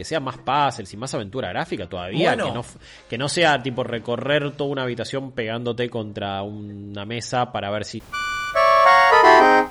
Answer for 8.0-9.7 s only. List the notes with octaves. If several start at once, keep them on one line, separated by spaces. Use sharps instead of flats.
D6 F#6
C#5 D5 E5 C#6
C#5 F5 F#5 A#5 C#6
A4 A#4 D#5 B5
E4 F#4 G4 A4 B5 C6
C4 D#4 G#4 G5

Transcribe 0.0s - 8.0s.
sea más puzzles y más aventura gráfica todavía, Bueno. que, no, que no sea tipo recorrer toda una habitación pegándote contra una mesa para ver si